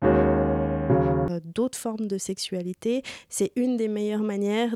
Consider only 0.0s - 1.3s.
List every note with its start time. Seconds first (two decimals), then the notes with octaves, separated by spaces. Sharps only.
0.02 D#2 D#3 G#3 C#4 F#4
0.90 D#2 C#3 F#3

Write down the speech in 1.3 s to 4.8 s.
d'autres formes de sexualité, c'est une des meilleures manières